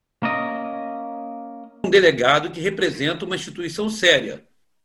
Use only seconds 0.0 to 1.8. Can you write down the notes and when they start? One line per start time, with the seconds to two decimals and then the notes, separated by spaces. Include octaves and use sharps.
0.23 A#3 C#4 A#4 D#5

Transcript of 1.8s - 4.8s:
um delegado que representa uma instituição séria,